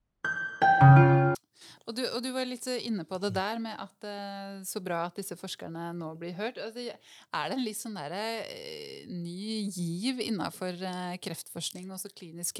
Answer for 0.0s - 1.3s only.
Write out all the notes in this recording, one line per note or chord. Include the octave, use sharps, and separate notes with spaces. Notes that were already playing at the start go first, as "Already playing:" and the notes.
G6
G5
C#3
F4